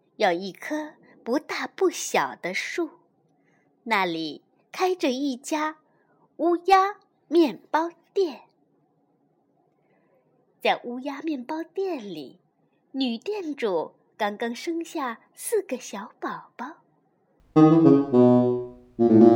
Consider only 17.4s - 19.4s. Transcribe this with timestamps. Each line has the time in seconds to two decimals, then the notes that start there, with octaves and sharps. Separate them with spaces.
17.56 D#3
17.71 E3
17.85 C#3
18.13 B2
18.99 A#2
19.10 A2
19.20 A#2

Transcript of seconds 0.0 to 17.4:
有一棵不大不小的树，那里。开着一家乌鸦面包店，在乌鸦面包店里，女店主刚刚生下四个小宝宝。